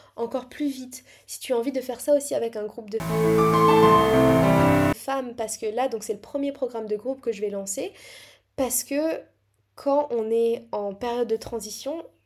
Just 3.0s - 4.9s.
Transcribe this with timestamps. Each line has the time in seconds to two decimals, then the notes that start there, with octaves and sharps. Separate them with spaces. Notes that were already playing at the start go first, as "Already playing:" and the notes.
Already playing: A1
3.09 A3
3.24 A2
3.38 A1 D6
3.53 A3 C6
3.68 A2 A5
3.83 C2 C6
3.98 A3
4.13 C3
4.27 A1
4.43 G3
4.58 G2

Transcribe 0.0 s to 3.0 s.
encore plus vite, si tu as envie de faire ça aussi avec un groupe de